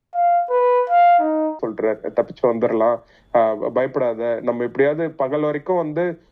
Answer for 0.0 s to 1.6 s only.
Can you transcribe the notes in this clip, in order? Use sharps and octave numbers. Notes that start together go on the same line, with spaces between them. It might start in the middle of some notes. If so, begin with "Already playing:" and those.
F5
B4
F5
D#4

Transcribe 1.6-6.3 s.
சொல்றாரு. தப்பிச்சு வந்துடலாம். ஆஹ் பயப்படாத. நம்ம எப்படியாவது பகல் வரைக்கும் வந்து